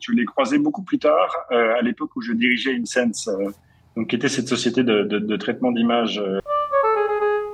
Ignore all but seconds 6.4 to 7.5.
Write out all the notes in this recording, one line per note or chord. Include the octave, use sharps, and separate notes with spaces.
D5
C#5
A4
G#4
G#4
G#4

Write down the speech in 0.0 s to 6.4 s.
Je l'ai croisé beaucoup plus tard, euh, à l'époque où je dirigeais InSense, donc qui était cette société de, de, de traitement d'images